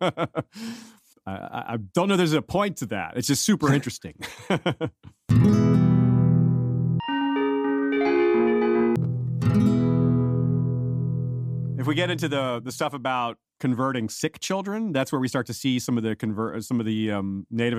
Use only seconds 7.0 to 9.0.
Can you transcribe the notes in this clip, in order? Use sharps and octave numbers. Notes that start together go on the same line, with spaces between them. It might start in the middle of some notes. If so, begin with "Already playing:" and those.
Already playing: A#5
C#4
C#4
G#4
G#4
C#4
C#4
G#4
F5
F4 G#5
G#4
A#3
G#4
F4 G#5
A#3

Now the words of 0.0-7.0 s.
I, I don't know there's a point to that. It's just super interesting.